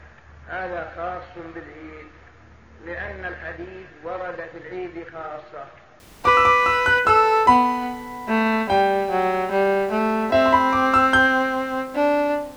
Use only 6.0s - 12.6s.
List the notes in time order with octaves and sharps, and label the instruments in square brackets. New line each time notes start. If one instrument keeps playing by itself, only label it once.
[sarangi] B4 [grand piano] D6
[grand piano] E6
D6
E6
F#6
[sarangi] A4 [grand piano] E6
[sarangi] B3 [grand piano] B5
[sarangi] A3
[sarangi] G3 [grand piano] G5
[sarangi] F#3
G3
A3
[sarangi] C4 [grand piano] E5
[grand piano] C6
B5
D6
E6
G6
[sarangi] D4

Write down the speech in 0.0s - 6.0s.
هذا خاص بالعيد. لأن الحديث ورد في العيد خاصة